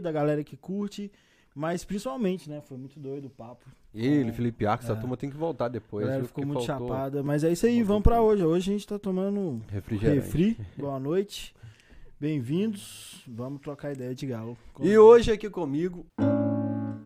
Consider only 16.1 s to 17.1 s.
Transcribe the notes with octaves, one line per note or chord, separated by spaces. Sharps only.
A2 C#4 D4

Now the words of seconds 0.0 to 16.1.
da galera que curte. Mas principalmente, né? Foi muito doido o papo. Ele, É, Felipe Arco, essa é. turma tem que voltar A depois. galera ficou muito faltou chapada. Mas é isso aí, vamos pra hoje. Hoje a gente tá tomando Refrigerante. refri. Boa noite. Bem-vindos. Vamos trocar ideia de Galo. E hoje aqui comigo,